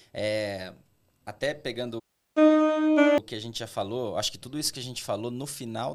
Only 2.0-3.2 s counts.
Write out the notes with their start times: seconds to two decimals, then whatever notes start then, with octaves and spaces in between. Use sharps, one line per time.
2.37 D#4
2.97 D4